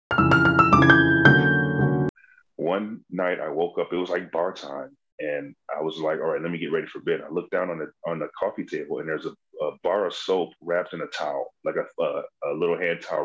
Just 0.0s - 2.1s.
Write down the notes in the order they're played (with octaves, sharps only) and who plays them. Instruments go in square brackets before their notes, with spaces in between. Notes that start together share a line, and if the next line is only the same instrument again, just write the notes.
[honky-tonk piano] F6
[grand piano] F2 C#3 E3 [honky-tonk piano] E6
[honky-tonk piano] F6
F6
E6
[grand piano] F2 C#3 E3 [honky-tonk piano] D6
[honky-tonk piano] G#6
G6
[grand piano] D3 F#3 A#3 C#4 F#4 [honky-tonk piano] G6
[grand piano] D3 F#3 A#3 C#4 F#4